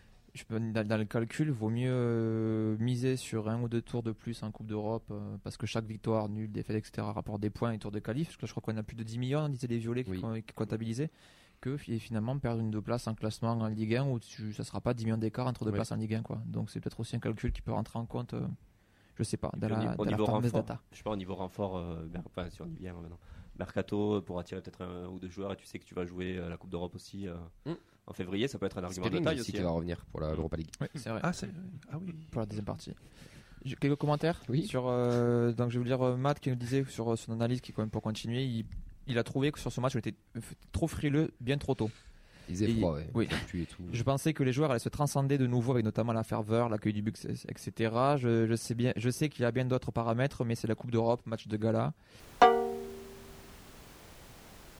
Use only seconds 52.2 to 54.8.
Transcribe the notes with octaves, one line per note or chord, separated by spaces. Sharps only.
A#3 G4 F#5